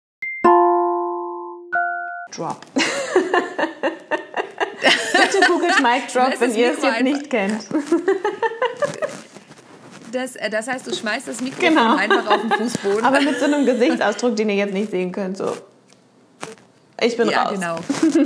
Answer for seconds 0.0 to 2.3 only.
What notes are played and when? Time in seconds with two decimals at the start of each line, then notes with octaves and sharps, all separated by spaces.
0.22 C7
0.44 F4 A5 B5 C6
1.73 F5 F6 F#6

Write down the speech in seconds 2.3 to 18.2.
Drop. Bitte googelt Mic Drop, wenn ihr es jetzt nicht kennt. Das, äh, das heißt, du schmeißt das Mikrofon Genau. einfach auf den Fußboden. Aber mit so einem Gesichtsausdruck, den ihr jetzt nicht sehen könnt. So. Ich bin ja, raus. genau.